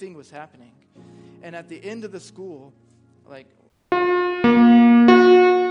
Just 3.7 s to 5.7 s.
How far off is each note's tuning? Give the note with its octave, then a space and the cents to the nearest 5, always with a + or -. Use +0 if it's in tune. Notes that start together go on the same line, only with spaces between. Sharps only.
F4 +35
A#3 +25
F#4 -35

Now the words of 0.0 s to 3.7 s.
thing was happening. And at the end of the school like